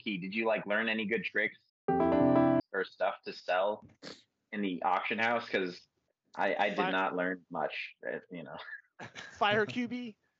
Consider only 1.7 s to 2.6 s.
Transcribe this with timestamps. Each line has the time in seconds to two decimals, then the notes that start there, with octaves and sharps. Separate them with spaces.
1.88 F2 G4
2.00 E4
2.12 D4
2.20 C3
2.36 E4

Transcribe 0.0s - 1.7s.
key. Did you like learn any good tricks